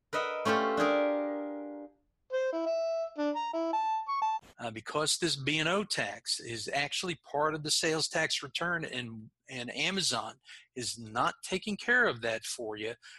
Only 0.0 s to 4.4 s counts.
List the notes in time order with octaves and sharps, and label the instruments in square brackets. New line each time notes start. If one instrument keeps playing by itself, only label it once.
[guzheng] A#4 B4 D#5 E5 F#5
A3 C#4 F4 G4 A4
D4 G4 G#4 A#4
[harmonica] C5
E4
E5
D4
A#5
E4
A5
C#6
A5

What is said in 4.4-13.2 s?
uh, because this B&O tax is actually part of the sales tax return and, and Amazon is not taking care of that for you,